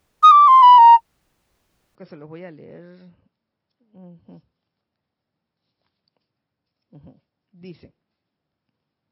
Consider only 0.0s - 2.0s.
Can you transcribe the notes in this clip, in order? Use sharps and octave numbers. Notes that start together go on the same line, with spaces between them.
D#6
D6
C6
B5
A#5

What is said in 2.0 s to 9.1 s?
que se los voy a leer. Dice,